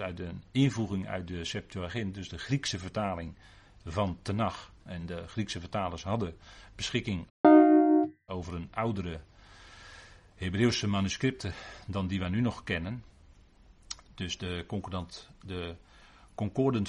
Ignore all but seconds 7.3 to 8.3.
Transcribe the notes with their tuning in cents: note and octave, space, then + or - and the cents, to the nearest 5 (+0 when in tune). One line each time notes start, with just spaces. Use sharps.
D#4 -20 F#4 +0 F5 +0